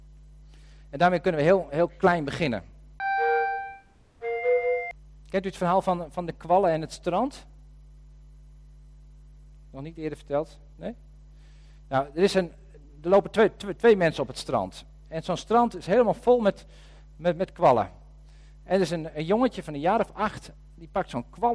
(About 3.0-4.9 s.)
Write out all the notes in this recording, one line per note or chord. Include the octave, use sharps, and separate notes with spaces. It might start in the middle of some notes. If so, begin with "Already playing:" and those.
Already playing: G5
A#4
A#4 F5
B4
B4